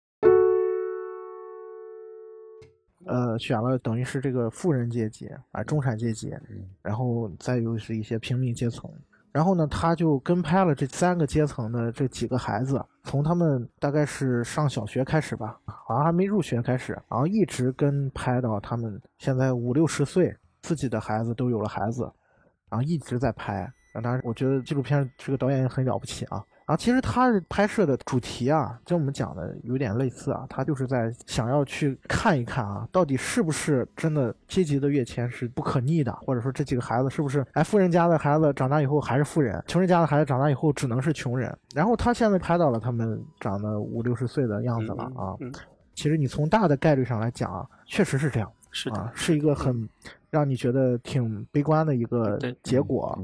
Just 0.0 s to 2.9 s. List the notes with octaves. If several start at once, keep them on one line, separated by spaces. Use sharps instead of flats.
F#4 A4